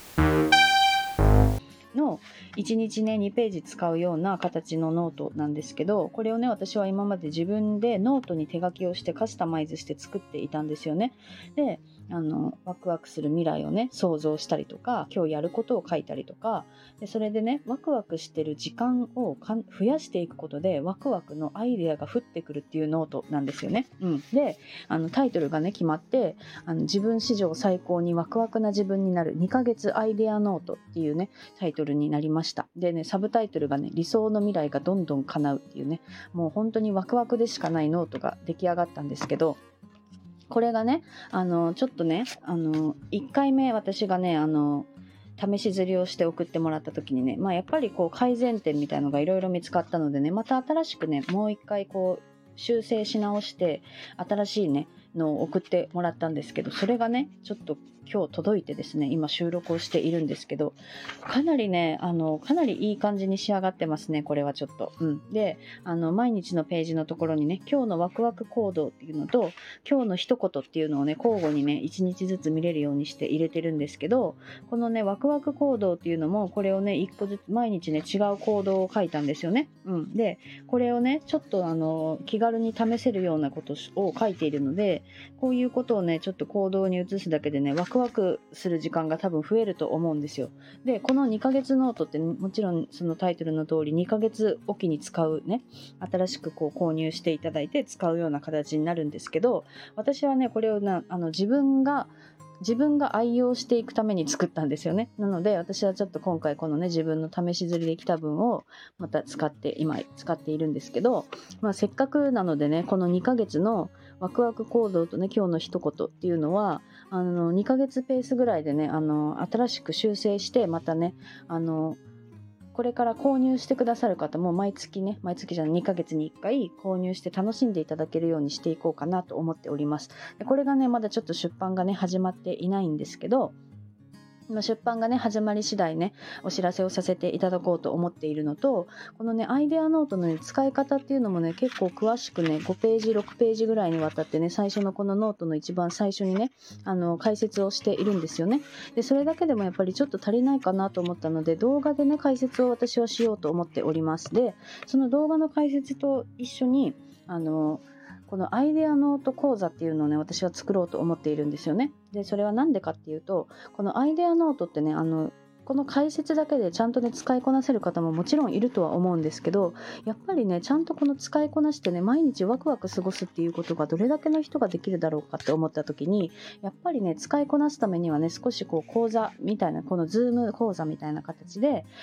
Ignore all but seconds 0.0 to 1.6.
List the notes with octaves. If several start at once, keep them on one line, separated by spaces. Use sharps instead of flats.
D#2
G5
G#1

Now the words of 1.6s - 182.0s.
の 1日ね2ページ使うような形のノートなんですけどこれをね私は今まで自分でノートに手書きをしてカスタマイズして作っていたんですよね であのワクワクする未来をね想像したりとか今日やることを書いたりとかでそれでねワクワクしてる時間を増やしていくことでワクワクのアイデアが降ってくるっていうノートなんですよね。うん、であのタイトルがね決まってあの自分史上最高にワクワクな自分になる2ヶ月アイデアノートっていうねタイトルになりました。でねサブタイトルがね理想の未来がどんどん叶うっていうねもう本当にワクワクでしかないノートが出来上がったんですけど これがね、あの、ちょっとね、あの、1回目私がね、あの、試し釣りをして送ってもらった時にね、まあやっぱりこう改善点みたいのがいろいろ見つかったのでね、また新しくね、もう一回こう修正し直して、新しいね、のを送ってもらったんですけど、それがね、ちょっと今日届いてですね、今収録をしているんですけど、かなりね、あの、かなりいい感じに仕上がってますね、これはちょっと。うん。で、あの、毎日のページのところにね、今日のワクワク行動っていうのと、今日の一言っていうのをね、交互にね、一日ずつ見れるようにして入れてるんですけど、このね、ワクワク行動っていうのも、これをね、一個ずつ、毎日ね、違う行動を書いたんですよね。うん。で、これをね、ちょっとあの、気軽に試せるようなことを書いているので、こういうことをね、ちょっと行動に移すだけでね、ワクワクする時間が多分増えると思うんですよ。で、この2ヶ月ノートってもちろんそのタイトルの通り2ヶ月おきに使うね、新しくこう購入していただいて使うような形になるんですけど、私はね、これをな、あの自分が自分が愛用していくために作ったんですよね。なので私はちょっと今回このね自分の試し釣りできた分をまた使って今使っているんですけど、まあ、せっかくなのでねこの2ヶ月のワクワク行動とね今日の一言っていうのはあの2ヶ月ペースぐらいでねあの新しく修正してまたね あの これから購入してくださる方も毎月ね、毎月じゃない2ヶ月に1回購入して楽しんでいただけるようにしていこうかなと思っております。でこれがね、まだちょっと出版がね、始まっていないんですけど、出版がね、始まり次第ね、お知らせをさせていただこうと思っているのと、このね、アイデアノートの、ね、使い方っていうのもね、結構詳しくね、5ページ、6ページぐらいにわたってね、最初のこのノートの一番最初にね、あの、解説をしているんですよね。で、それだけでもやっぱりちょっと足りないかなと思ったので、動画でね、解説を私はしようと思っております。で、その動画の解説と一緒に、あの、このアイデアノート講座っていうのをね、私は作ろうと思っているんですよね。で、それは何でかっていうと、このアイデアノートってね、あの、この解説だけでちゃんとね使いこなせる方ももちろんいるとは思うんですけど やっぱりねちゃんとこの使いこなしてね毎日ワクワク過ごすっていうことがどれだけの人ができるだろうかって思った時にやっぱりね使いこなすためにはね少しこう講座みたいなこの Zoom 講座みたいな形で